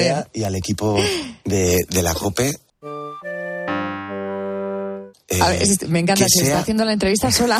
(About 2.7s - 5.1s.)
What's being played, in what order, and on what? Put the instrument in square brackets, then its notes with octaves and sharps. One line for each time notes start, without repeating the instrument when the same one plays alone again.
[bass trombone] D3 [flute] D6
[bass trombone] F3 [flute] D5
[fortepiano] G2
[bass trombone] G3 [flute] B4